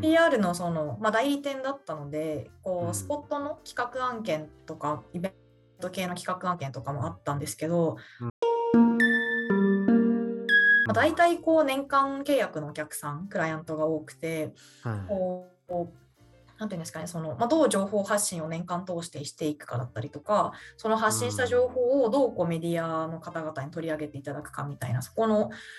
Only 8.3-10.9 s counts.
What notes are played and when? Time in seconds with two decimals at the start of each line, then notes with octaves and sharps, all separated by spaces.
8.42 A#4
8.74 A#3
9.00 A6
9.50 G3
9.88 A#3
10.49 G#6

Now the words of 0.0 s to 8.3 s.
PR のその、まあ、代理店だったのでこうん。うスポットの企画案件とかイベント系の企画案件とかもあったんですけど、うん。